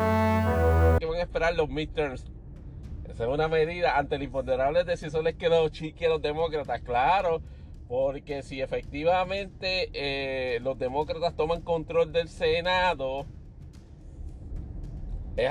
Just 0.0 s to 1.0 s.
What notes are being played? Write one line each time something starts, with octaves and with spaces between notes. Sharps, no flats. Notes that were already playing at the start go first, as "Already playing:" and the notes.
Already playing: F#2 A3
E2 B3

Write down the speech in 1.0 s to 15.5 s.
que van a esperar los midterms. Esa es una medida ante el imponderable de si eso les quedó chique a los demócratas. Claro, porque si efectivamente eh, los demócratas toman control del Senado, es